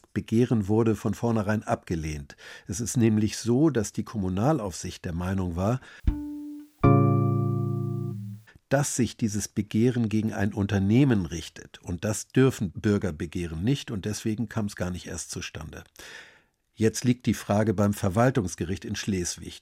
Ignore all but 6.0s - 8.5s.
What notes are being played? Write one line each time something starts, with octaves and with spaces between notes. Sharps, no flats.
D4
A2 C#3 G3 F4 D6